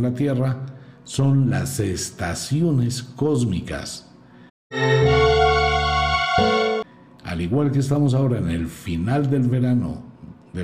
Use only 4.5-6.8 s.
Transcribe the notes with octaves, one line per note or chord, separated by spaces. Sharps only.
C3 A4 A#6
D2 A4 F5 F#5 C#6
A3 B4 C#5